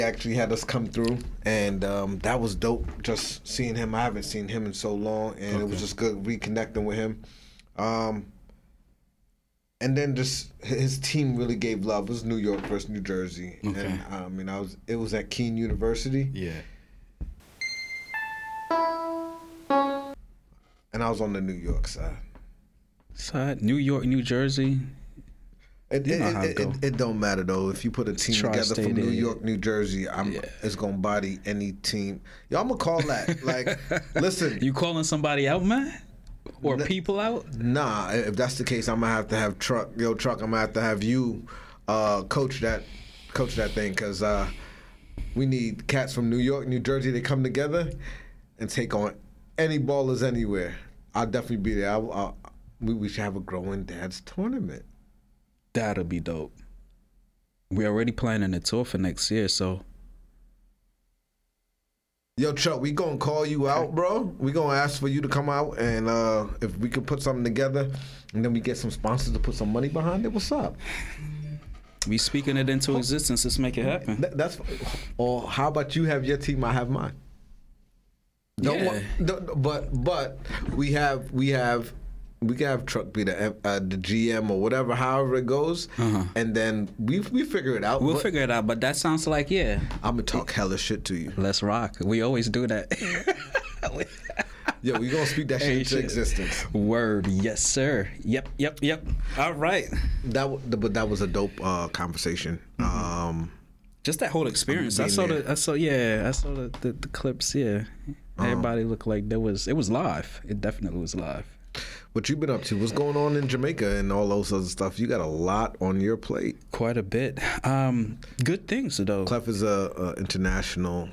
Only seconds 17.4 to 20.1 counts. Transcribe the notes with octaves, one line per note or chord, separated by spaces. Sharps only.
C7
A5
E4
C#4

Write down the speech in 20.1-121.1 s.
and I was on the New York side. Side New York, New Jersey. It, You know it it, it, don't matter though. If you put a team together from New. York, New Jersey, I'm Yeah. it's gonna body any team. I'm gonna call that. Like, listen, You calling somebody out, man? Or Ne- people out? Nah, if that's the case, I'm gonna have to have truck. Yo, truck. I'm gonna have to have you uh, coach that, coach that thing, cause uh, we need cats from New York, New Jersey. They come together and take on any ballers anywhere. I'll definitely be there. I'll, I'll, we, we should have a growing dads tournament. That'll be dope. We're already planning a tour for next year, so Yo, Chuck, we gonna call you out, bro. We gonna ask for you to come out, and uh, if we could put something together, and then we get some sponsors to put some money behind it. What's up? we speaking it into existence. Let's make it happen. Th- that's or how about you have your team, I have mine. Don't Yeah. want, don't- but but we have we have we can have truck be the uh, the GM or whatever, however it goes, Uh-huh. and then we we figure it out. We'll but figure it out, but that sounds like yeah. I'm gonna talk hella shit to you. Let's rock. We always do that. Yo, we gonna speak that shit Hey, into shit. existence. Word, yes, sir. Yep, yep, yep. All right. That but that was a dope uh, conversation. Um, Just that whole experience. I saw there. the. I saw. Yeah, I saw the, the, the clips. Yeah, everybody looked like there was. It was live. It definitely was live. What you've been up to? What's going on in Jamaica and all those other stuff? You got a lot on your plate. Quite a bit. Um, good things though. Clef is a, a international